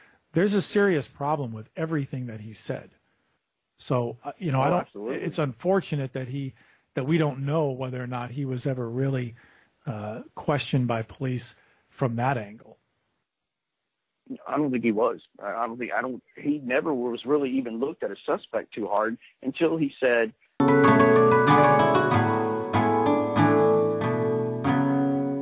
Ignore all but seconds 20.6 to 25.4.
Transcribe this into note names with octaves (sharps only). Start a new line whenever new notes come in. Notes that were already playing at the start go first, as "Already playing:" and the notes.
Already playing: C#3 F#3 B3 F#4 A4
B4
B2 A3 C#5
C#5
D5
B4
D3 G#3 B3 D5
D5
C#5
E4
F#4
A2 F#3 B3
A2 G#3 B3 E4
D4
A2 E3 A3 D4
B2 A3
C#3 F#3 B3